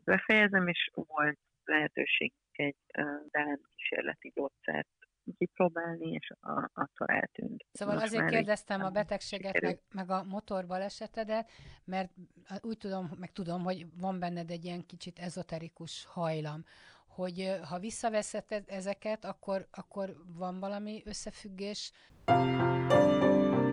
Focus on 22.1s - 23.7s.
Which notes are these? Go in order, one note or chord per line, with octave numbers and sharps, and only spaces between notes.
F2 C3 F3 F5
F2 C3 F3
F2 D3 G3 C4 D5
F2 D3 G3 C4 D5
C3 A#3 D4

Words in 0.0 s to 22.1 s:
befejezem, és volt lehetőség egy Dán kísérleti gyógyszert kipróbálni, és a, attól eltűnt. Szóval Most azért kérdeztem a betegséget, meg, meg a motorbalesetedet, mert úgy tudom, meg tudom, hogy van benned egy ilyen kicsit ezoterikus hajlam, hogy ha visszaveszed e-, ezeket, akkor, akkor van valami összefüggés